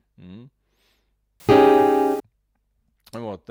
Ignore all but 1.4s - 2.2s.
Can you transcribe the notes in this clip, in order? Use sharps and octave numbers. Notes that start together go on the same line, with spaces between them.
C#4 D#4 G4 G#4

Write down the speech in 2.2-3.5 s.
Вот.